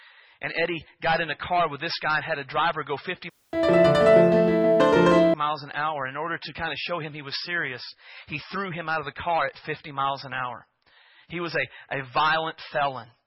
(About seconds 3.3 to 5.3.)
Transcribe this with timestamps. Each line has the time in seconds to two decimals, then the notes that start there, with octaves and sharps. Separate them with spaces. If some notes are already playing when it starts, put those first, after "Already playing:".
3.53 E4
3.63 D5
3.68 F3 E5
3.84 D3 D5
3.95 D5
4.00 A3
4.06 E5
4.16 F3
4.32 A3
4.48 E4
4.64 A3
4.80 D4 C5
4.92 F3 A#4
5.06 C5
5.11 E4